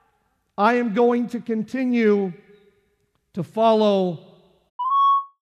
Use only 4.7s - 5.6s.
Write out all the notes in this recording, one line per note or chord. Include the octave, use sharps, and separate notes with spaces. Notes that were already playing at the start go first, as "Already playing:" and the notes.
B5
C6
C#6